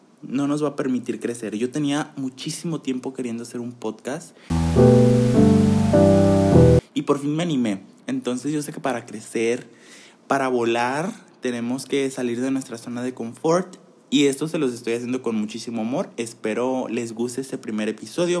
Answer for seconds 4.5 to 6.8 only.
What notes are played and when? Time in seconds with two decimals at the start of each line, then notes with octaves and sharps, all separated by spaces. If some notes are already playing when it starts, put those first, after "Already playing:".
Already playing: E2
4.75 B2 A3 G4 B4
5.34 G2 D3 A3
5.93 G2 E3 G3 D4
6.52 E2 B2 G3 E4 B4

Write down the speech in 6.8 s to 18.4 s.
y por fin me animé. Entonces yo sé que para crecer, para volar, tenemos que salir de nuestra zona de confort y esto se los estoy haciendo con muchísimo amor. Espero les guste este primer episodio.